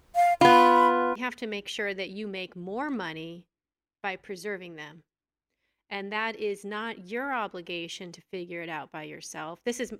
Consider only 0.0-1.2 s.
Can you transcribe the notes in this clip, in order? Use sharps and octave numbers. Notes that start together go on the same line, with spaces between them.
F5
B3 F4 B5